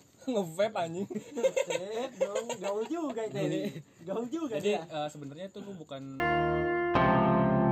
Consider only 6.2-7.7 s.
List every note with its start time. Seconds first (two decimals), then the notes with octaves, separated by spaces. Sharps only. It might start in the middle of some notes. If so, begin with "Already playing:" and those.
Already playing: D#2 D#3 F4
6.95 C#2 C3 F3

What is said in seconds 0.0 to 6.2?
Nge-vape anjing. Dong, gaul juga itu. Gaul juga jadi eh, sebenarnya itu gua bukan